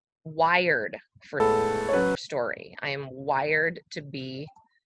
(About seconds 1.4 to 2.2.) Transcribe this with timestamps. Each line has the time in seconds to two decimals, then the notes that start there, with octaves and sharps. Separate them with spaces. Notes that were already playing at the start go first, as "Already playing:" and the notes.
Already playing: A2 G#3 B3 A4
1.89 C#5
1.93 F#3 C#4 B4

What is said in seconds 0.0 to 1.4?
wired for